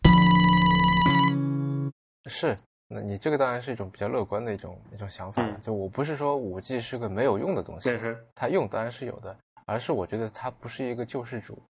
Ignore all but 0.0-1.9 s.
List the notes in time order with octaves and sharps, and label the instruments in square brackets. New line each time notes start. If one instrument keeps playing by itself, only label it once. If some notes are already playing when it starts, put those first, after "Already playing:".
[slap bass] D1 D3 [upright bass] F3 [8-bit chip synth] B5
[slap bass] C#3 E3 C#4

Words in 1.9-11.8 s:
是，那你这个当然是一种比较乐观的一种一种想法了。就我不是说五 G 是个没有用的东西，它用当然是有的，而是我觉得它不是一个救世主。